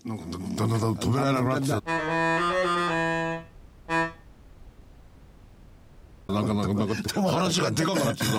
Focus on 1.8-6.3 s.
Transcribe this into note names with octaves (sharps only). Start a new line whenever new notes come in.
E3
D#3
E3
F3
F#3
F3
F3
E3
E3